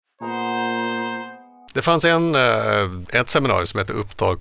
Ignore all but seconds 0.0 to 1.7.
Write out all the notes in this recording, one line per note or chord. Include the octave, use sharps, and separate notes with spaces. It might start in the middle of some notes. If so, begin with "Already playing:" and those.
A#2 G#3 B3 C5 F#5 A#5